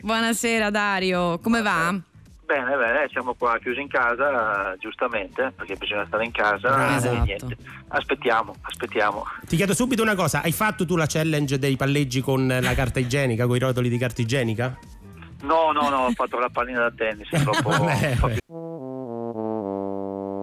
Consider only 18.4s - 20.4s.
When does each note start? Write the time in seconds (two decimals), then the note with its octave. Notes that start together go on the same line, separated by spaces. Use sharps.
18.51 E3
18.78 C3
19.06 A#2
19.34 A2
19.62 G2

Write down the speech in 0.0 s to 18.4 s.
Buonasera Dario, come va? Bene, bene, siamo qua chiusi in casa, eh, giustamente, perché bisogna stare in casa. Bravo. e Esatto. niente. Aspettiamo, aspettiamo. Ti chiedo subito una cosa, hai fatto tu la challenge dei palleggi con la carta igienica, con i rotoli di carta igienica? No, no, no, ho fatto la pallina da tennis, è troppo, Vabbè, un po' più,